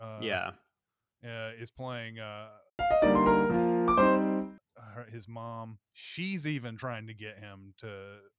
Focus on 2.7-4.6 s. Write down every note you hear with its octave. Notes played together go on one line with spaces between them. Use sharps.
F5
D#5
D3 G3 A#3 D#4 D5
C6
A#4 A#5
F3 A#3 F4
D6
G3 C4 D#4 C5 C6